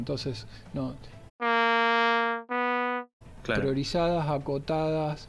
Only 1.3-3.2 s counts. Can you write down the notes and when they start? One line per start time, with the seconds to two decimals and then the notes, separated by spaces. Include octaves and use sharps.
1.42 A#3
2.50 B3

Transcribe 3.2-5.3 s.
priorizadas, acotadas.